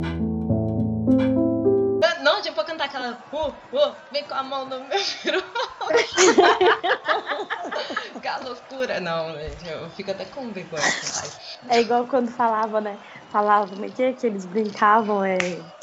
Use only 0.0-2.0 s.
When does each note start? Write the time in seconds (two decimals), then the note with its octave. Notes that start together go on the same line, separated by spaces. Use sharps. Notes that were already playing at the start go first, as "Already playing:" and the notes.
Already playing: E2 E3
0.20 A3
0.50 A2
0.78 A2
1.07 C4
1.36 E4
1.65 G4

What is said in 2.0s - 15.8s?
Eu, não, tipo, cantar aquela. Uh, uh, vem com a mão no meu peru. Ficar loucura. Não, gente, eu fico até com vergonha. É igual quando falava, né? Falava, como é que, é que eles brincavam? É.